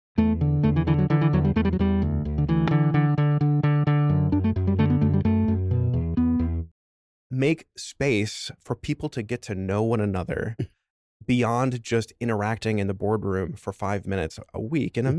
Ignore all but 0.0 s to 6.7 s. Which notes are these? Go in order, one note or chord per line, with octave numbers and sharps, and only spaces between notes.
E2 A3
D3
E2 A3
E3
D3 E3
F#3
D3 E3
E3
E2 F#3
G3
E2 A3
G3
F#3
E2 G3
D2
D2
D3
D2 E3
D3
D3
D3
D3
D3
D3
F#2
F#2 D4
A3
F#2
G3
D3 A3
B3
F#2 A3
G3
F#2 A3
F#2
B2
E2
E2 B3
E2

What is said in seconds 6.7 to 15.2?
make space for people to get to know one another beyond just interacting in the boardroom for five minutes a week in a mm-hmm.